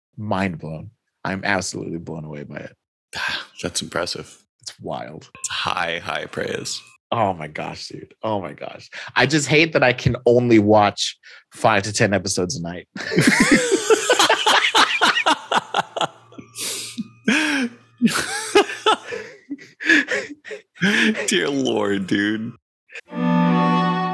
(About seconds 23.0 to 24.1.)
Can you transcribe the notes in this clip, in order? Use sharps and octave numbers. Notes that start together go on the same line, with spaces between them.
F3 B3 D4
F#4